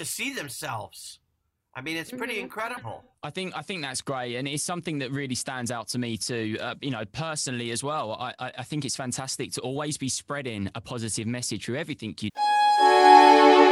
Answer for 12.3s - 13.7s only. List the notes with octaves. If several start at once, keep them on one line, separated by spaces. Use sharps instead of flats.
G#5
D4 F#4 A4